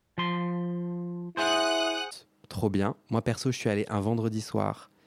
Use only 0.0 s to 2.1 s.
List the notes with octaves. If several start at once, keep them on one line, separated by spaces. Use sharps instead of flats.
F3 C6
E4 G#4 C5 F#5 D#6 F#6